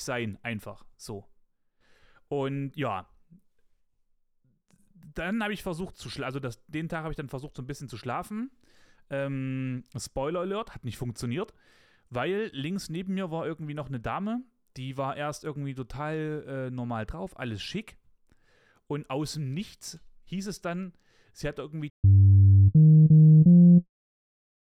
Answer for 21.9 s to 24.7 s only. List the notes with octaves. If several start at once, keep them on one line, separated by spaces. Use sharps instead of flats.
G2
D#3
D#3
F3